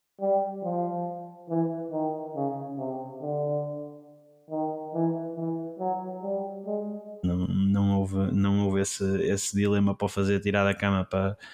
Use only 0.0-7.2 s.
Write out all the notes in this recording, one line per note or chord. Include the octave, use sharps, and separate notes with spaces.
G3
F3
E3
D#3
C#3
C3
D3
D#3
E3
E3
F#3
G3
G#3